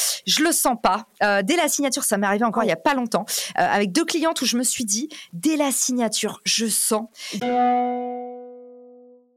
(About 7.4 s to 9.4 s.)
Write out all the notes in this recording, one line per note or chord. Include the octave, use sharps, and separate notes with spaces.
B3 F5 F#5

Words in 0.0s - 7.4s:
je le sens pas. Euh, dès la signature, ça m'est arrivé encore il y a pas longtemps, euh, avec deux clientes où je me suis dit, dès la signature, je sens, il